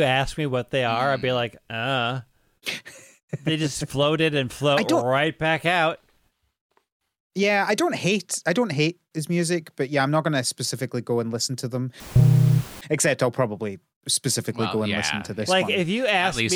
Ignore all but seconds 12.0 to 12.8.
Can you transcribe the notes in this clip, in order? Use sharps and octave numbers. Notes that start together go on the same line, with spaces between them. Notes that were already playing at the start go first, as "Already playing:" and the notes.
B2 D#3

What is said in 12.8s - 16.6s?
Except I'll probably specifically Well, go and yeah. listen to this. Like one. if you At ask least